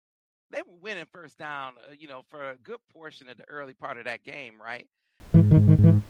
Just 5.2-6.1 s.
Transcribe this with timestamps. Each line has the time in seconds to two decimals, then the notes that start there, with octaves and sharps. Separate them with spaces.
5.34 G#2 E3
5.51 D#3
5.57 G#2
5.68 D#3
5.79 G#2
5.84 E3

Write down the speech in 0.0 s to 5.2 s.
They were winning first down, uh, you know, for a good portion of the early part of that game, right?